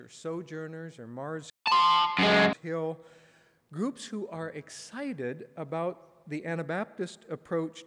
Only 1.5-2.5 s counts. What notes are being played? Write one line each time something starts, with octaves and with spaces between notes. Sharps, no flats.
A5 C6
F#2 G#3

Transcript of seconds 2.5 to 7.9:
Hill. Groups who are excited about the Anabaptist approach